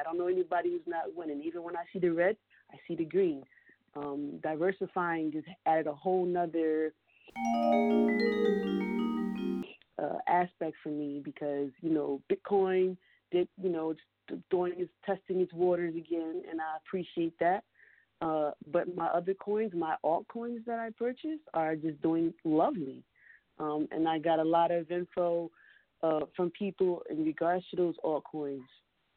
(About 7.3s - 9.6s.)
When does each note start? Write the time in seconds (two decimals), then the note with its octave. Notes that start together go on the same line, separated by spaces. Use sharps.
7.36 A#3 G5
7.45 F5
7.54 D#4 D5
7.63 D#5
7.72 A#3 G#4
7.90 D4 F4
8.08 G#3
8.20 A#4
8.26 D#4
8.32 G#4
8.45 G3 G4
8.63 D4 F4
8.81 A#3
8.99 D#4
9.17 G3
9.36 C4 F4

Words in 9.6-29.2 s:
uh, aspect for me because you know Bitcoin did you know it's doing its testing its waters again, and I appreciate that. Uh, but my other coins, my altcoins that I purchased, are just doing lovely, um, and I got a lot of info uh, from people in regards to those altcoins.